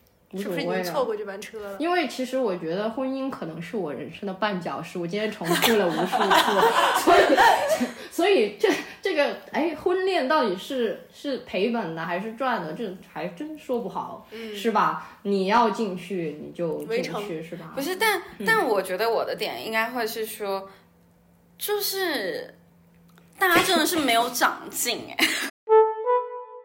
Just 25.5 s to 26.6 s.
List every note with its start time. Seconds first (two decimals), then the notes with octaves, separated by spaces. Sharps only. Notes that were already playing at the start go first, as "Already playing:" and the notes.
25.70 A4
26.06 B4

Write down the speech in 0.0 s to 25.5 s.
是不是已经错过这班车了？因为其实我觉得婚姻可能是我人生的绊脚石，我今天重复了无数次，所以所以这这个哎，婚恋到底是是赔本的还是赚的，这还真说不好，是吧？你要进去你就进去，是吧？不是，但但我觉得我的点应该会是说，就是大家真的是没有长进